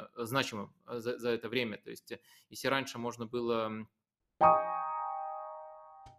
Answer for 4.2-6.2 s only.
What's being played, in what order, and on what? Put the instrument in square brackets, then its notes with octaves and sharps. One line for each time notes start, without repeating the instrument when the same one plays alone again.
[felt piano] D#5 G5 G#5 A#5 C#6 D#6